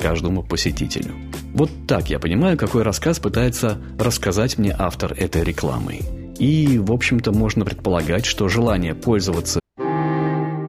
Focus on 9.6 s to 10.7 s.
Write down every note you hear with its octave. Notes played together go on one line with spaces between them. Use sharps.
C3 D#3 E4 G4 G#5